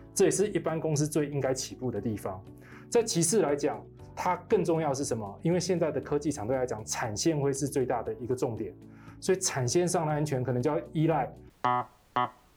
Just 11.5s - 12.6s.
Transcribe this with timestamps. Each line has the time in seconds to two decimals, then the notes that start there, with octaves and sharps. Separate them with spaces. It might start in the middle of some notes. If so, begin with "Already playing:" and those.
11.64 B2
12.16 B2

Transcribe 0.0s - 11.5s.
这也是一般公司最应该起步的地方。在其次来讲。它更重要是什么？因为现在的科技厂对来讲，产线会是最大的一个重点，所以产线上的安全可能就要依赖